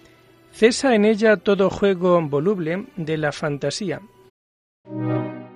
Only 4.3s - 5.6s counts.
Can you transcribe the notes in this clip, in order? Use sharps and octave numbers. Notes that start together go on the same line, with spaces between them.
B2 G3 D#4